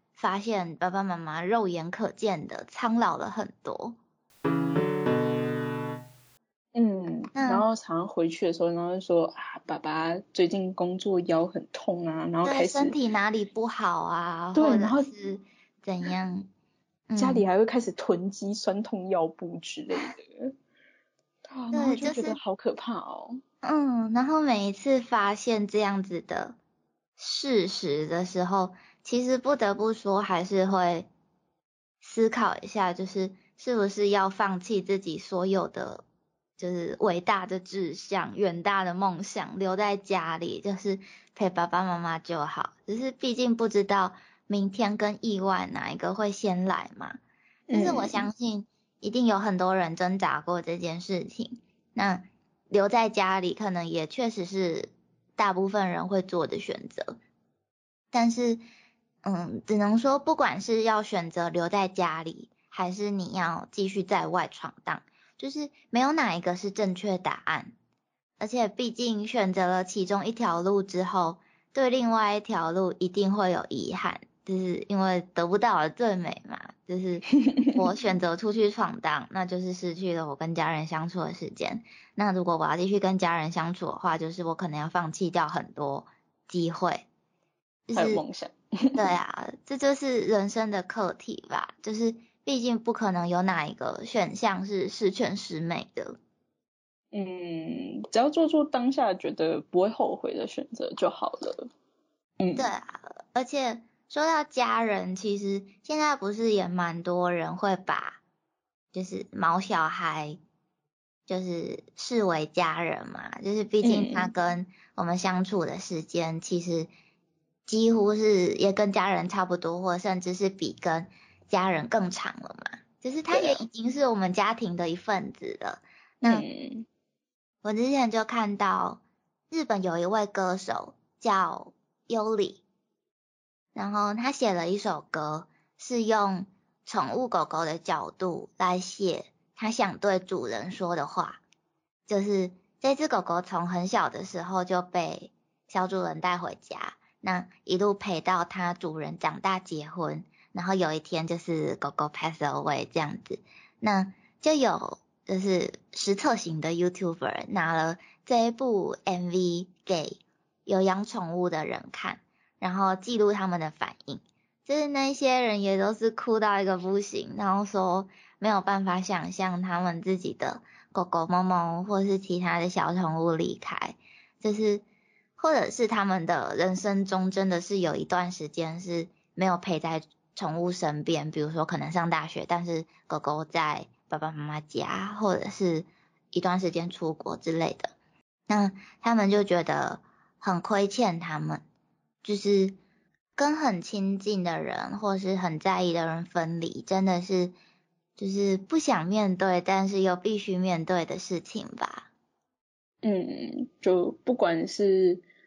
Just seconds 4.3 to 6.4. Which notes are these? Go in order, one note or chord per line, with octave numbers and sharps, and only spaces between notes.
C#3 E3
D3 F#3
B2 D3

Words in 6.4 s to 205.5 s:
嗯，然后后常常回去的时候，然后就说啊，爸爸最近工作腰很痛啊，然后开始身体哪里不好啊，对，然后是怎样，家里还会开始囤积酸痛药布之类的，对，就觉得好可怕哦。嗯，然后每一次发现这样子的事实的时候，其实不得不说还是会思考一下，就是是不是要放弃自己所有的。就是伟大的志向、远大的梦想，留在家里就是陪爸爸妈妈就好。只是毕竟不知道明天跟意外哪一个会先来嘛。但是我相信一定有很多人挣扎过这件事情。那留在家里可能也确实是大部分人会做的选择。但是，嗯，只能说不管是要选择留在家里，还是你要继续在外闯荡。就是没有哪一个是正确答案，而且毕竟选择了其中一条路之后，对另外一条路一定会有遗憾，就是因为得不到的最美嘛。就是我选择出去闯荡，那就是失去了我跟家人相处的时间。那如果我要继续跟家人相处的话，就是我可能要放弃掉很多机会，还有梦想。对啊，这就是人生的课题吧，就是。毕竟不可能有哪一个选项是十全十美的。嗯，只要做出当下觉得不会后悔的选择就好了。嗯，对啊，而且说到家人，其实现在不是也蛮多人会把就是毛小孩就是视为家人嘛，就是毕竟他跟我们相处的时间其实几乎是也跟家人差不多，或甚至是比跟。家人更长了嘛，就是他也已经是我们家庭的一份子了。那我之前就看到日本有一位歌手叫优里，然后他写了一首歌，是用宠物狗狗的角度来写他想对主人说的话，就是这只狗狗从很小的时候就被小主人带回家，那一路陪到它主人长大结婚。然后有一天就是狗狗 pass away 这样子，那就有就是实测型的 YouTuber 拿了这一部 MV 给 有养宠物的人看，然后记录他们的反应，就是那些人也都是哭到一个不行，然后说没有办法想象他们自己的狗狗、猫猫或是其他的小宠物离开，就是或者是他们的人生中真的是有一段时间是没有陪在。宠物身边，比如说可能上大学，但是狗狗在爸爸妈妈家，或者是一段时间出国之类的，那他们就觉得很亏欠他们，就是跟很亲近的人或是很在意的人分离，真的是就是不想面对，但是又必须面对的事情吧。嗯，就不管是